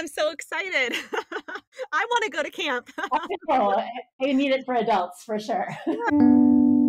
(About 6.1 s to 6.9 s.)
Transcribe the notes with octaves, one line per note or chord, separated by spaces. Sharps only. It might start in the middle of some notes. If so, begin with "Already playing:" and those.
Already playing: D4
B3